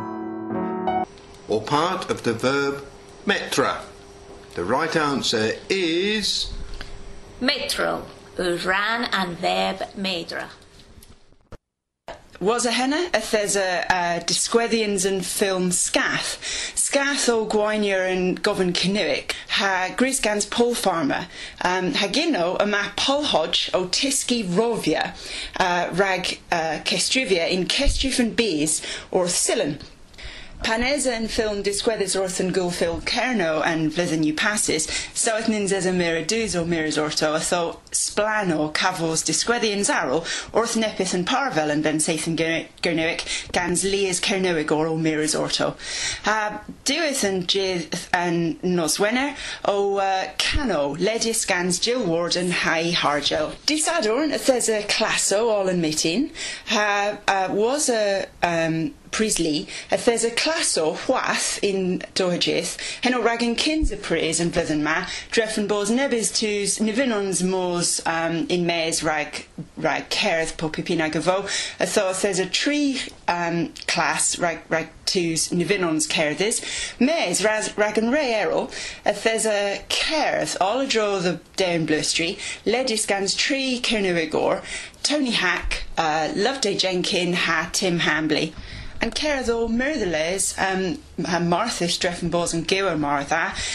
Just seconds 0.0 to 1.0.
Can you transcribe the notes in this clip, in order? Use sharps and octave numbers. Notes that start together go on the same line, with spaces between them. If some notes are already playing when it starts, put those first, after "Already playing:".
Already playing: A2 F#3 B5
A2 F#3
F#5